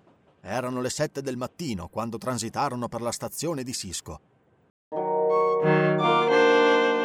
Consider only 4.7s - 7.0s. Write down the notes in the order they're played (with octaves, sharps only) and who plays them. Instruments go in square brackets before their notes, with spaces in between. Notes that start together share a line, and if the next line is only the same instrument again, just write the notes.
[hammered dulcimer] D#3 F#3
[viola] C#6
[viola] D#3 F#3 [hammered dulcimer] D#4
[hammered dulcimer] A#3 F#4 [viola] F4 D6
[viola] D4 C5